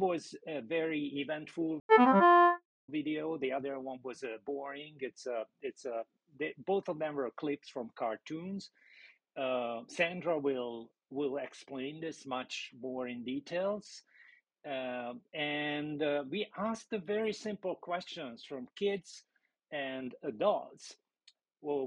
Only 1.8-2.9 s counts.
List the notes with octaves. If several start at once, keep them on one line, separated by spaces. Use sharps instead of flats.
A4
B3
C4
G3
F4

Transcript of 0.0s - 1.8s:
was a very eventful